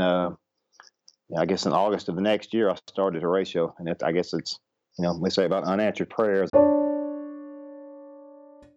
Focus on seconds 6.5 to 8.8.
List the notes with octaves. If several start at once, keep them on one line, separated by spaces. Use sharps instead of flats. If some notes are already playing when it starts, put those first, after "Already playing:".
D4 C#5 D5